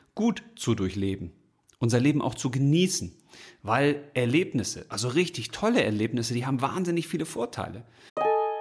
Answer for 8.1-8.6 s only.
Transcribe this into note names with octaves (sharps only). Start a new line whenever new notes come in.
A4 D#5 G#5